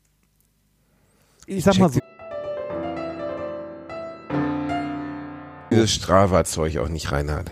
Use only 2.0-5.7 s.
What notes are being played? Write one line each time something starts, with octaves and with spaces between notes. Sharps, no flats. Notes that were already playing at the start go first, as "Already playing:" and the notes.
Already playing: E5
E5
D5
D5
C5
F2 E3 D5
F5
E5
E5
D5
C5
D5
E5
F2 D3 F3
F5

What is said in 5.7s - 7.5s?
dieses Strava-Zeug auch nicht, Reinhard.